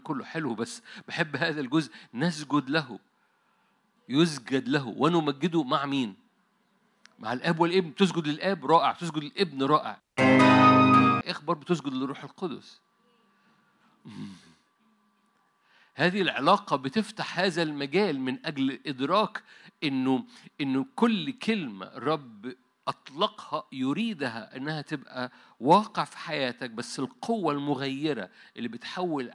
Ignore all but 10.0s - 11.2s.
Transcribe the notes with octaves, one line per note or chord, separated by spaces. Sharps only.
G#2 C3 A3 C5
D#4 A4 B4 D#6
A#3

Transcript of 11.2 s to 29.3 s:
اخبر بتسجد للروح القدس؟ هذه العلاقة بتفتح هذا المجال من أجل إدراك إنه إنه كل كلمة رب أطلقها يريدها إنها تبقى واقع في حياتك بس القوة المغيرة اللي بتحول